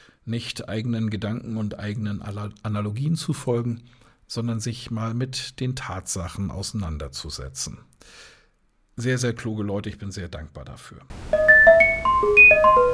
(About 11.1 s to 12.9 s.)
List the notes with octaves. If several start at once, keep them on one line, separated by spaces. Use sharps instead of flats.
D#5
A6
E5
C#7
C6
G#4
D#7
D#5
C6
B4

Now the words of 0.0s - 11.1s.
nicht eigenen Gedanken und eigenen Analogien zu folgen, sondern sich mal mit den Tatsachen auseinanderzusetzen. Sehr, sehr kluge Leute, ich bin sehr dankbar dafür.